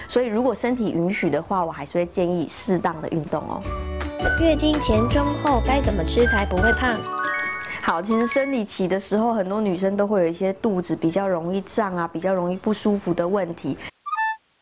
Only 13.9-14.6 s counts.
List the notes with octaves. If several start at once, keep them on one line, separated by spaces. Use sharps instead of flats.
D6
D#6
A5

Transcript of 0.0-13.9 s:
所以如果身体允许的话，我还是会建议适当的运动哦。月经前、中、后该怎么吃才不会胖？好，其实生理期的时候，很多女生都会有一些肚子比较容易胀啊，比较容易不舒服的问题。